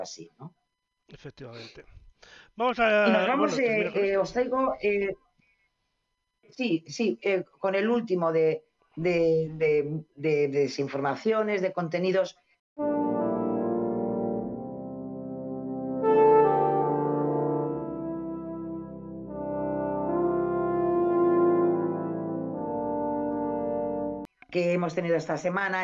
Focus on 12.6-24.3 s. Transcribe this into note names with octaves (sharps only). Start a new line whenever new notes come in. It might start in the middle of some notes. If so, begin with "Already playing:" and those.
A#1 A2 G3 A#3 D4
E4
F4
F4
E2 C3 G3 C4
D2 D3 F3 A#3 A4
G4
D4
E4
C2 C3 E3
C2 C3 E3 D4
F4
A2 E3 G3 C4
E4
C4
A1 G2 D3 G3 A#3 D4
D4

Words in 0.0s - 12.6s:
así, ¿no? Efectivamente. Vamos a. Y nos vamos, os traigo. sí, sí, con el último de, de, desinformaciones, de contenidos